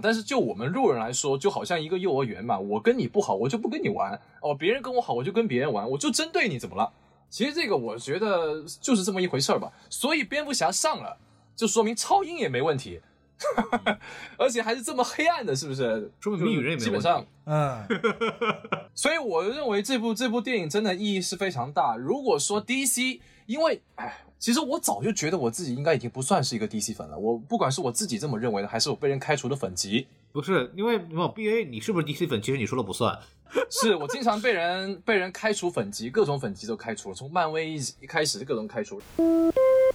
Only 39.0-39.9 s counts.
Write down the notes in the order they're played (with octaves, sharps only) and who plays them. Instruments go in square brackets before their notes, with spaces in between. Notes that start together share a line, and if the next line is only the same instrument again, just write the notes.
[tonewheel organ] E4
C5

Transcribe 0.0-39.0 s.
但是就我们路人来说，就好像一个幼儿园嘛，我跟你不好，我就不跟你玩哦；别人跟我好，我就跟别人玩，我就针对你，怎么了？其实这个我觉得就是这么一回事儿吧。所以蝙蝠侠上了，就说明超英也没问题，而且还是这么黑暗的，是不是？说明谜语人也没问题基本上，嗯，所以我认为这部这部电影真的意义是非常大。如果说 DC，因为哎，其实我早就觉得我自己应该已经不算是一个 DC 粉了。我不管是我自己这么认为的，还是我被人开除的粉籍，不是因为没有 B A，你是不是 DC 粉？其实你说了不算。是我经常被人被人开除粉籍，各种粉籍都开除了，从漫威一一开始各种开除。